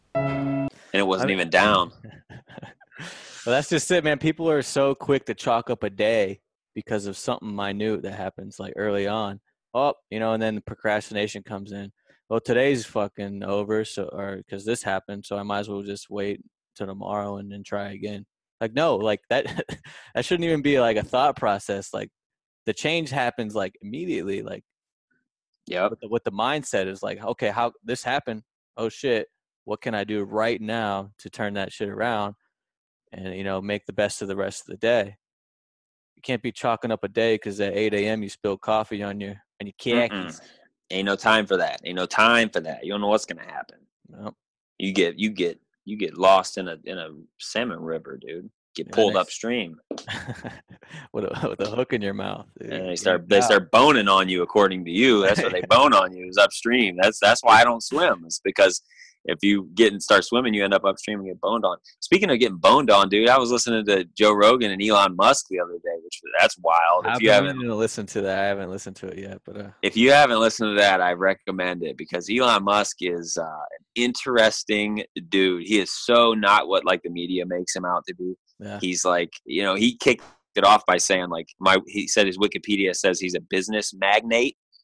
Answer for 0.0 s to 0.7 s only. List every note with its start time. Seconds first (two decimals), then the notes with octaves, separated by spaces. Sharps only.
0.15 C#3 E5